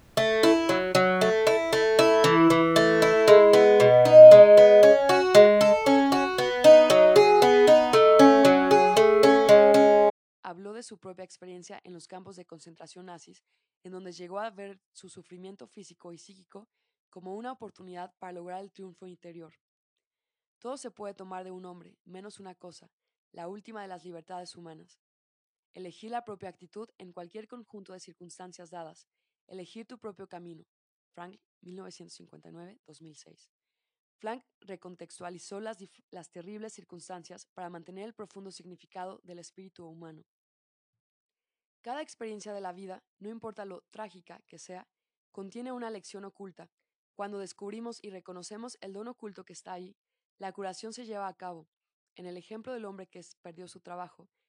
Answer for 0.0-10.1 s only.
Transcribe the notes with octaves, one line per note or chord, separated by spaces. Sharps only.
A3
E4
F#3
F#3
A3
E4
A3
E4
E3
E3
A3
E4
G#3
B3
B2
D#4
G#3
B3
C#4
F#4
G#3
A4
C#4
F#4
B3
D#4
F#3
G#4
B3
D#4
A3
C#4
F#3
G#4
A3
C#4
G#3
C#4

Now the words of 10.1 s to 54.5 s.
habló de su propia experiencia en los campos de concentración nazis, en donde llegó a ver su sufrimiento físico y psíquico como una oportunidad para lograr el triunfo interior. Todo se puede tomar de un hombre, menos una cosa, la última de las libertades humanas. Elegir la propia actitud en cualquier conjunto de circunstancias dadas, elegir tu propio camino. Frank, 1959-2006. Frank recontextualizó las, las terribles circunstancias para mantener el profundo significado del espíritu humano. Cada experiencia de la vida, no importa lo trágica que sea, contiene una lección oculta. Cuando descubrimos y reconocemos el don oculto que está ahí, la curación se lleva a cabo. En el ejemplo del hombre que perdió su trabajo,